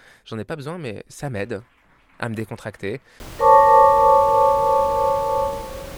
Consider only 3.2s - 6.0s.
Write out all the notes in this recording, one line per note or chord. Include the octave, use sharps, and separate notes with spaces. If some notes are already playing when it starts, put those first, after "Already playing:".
A#4 C5 C#5 A5 C#6 D6